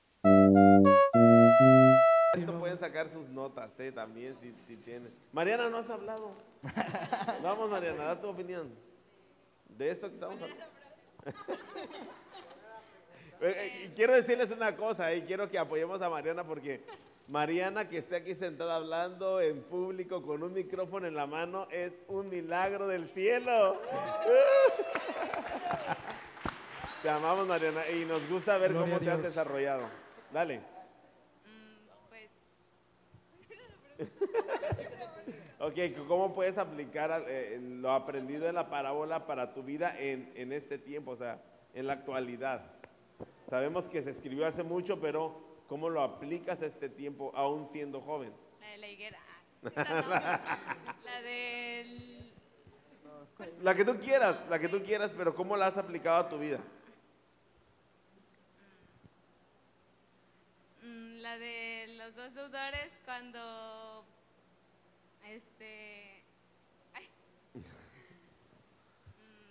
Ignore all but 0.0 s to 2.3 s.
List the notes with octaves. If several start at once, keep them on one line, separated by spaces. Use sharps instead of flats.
G2 E5
F5
C#5
A#2 E5
C3